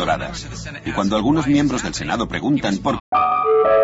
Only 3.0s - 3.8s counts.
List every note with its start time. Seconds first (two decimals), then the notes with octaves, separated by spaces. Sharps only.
3.12 F#5 D6 D#6
3.45 A4
3.65 C#5 E5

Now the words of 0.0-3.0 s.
doradas. Y cuando algunos miembros del Senado preguntan por